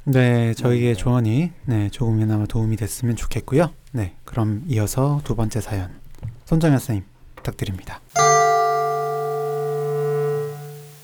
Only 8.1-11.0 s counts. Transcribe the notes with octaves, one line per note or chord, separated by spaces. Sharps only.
D3 G4 F5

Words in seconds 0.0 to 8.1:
네, 저희의 조언이 네 조금이나마 도움이 됐으면 좋겠고요. 네, 그럼 이어서 두 번째 사연 손정현 선생님 부탁드립니다.